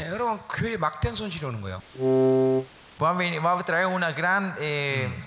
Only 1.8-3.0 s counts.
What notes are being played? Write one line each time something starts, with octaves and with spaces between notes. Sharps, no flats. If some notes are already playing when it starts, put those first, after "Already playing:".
C3